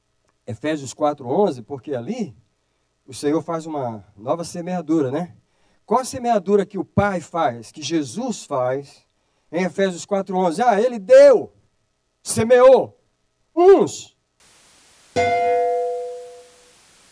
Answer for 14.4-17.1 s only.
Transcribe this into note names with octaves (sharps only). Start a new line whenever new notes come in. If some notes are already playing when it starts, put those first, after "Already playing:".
B4 F5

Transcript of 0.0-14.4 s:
Efésios 4:11, porque ali o Senhor faz uma nova semeadura, né? Qual a semeadura que o Pai faz, que Jesus faz em Efésios 4:11? Ah, ele deu, semeou uns